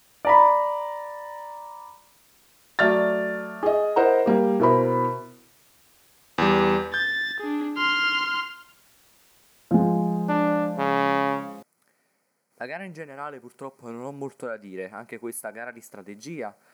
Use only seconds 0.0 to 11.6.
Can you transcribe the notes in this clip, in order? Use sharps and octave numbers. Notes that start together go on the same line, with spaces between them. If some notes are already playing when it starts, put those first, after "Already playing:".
D5 A#5 B5
F#3 A3 D5 F6 A6
G#4 D#5
E4 A#4 C5 D#5 F#5 A#5
G3 A#3 G4
B2 E4 A#4 C5 B5
E2 G3
G6 A6
D4 G#4
C6 F6
F3 G#3
D4
C#3